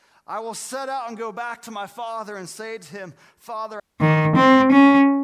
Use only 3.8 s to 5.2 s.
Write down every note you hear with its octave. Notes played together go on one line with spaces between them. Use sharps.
D#3
C4
C#4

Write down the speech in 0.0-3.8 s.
I will set out and go back to my father and say to him, Father,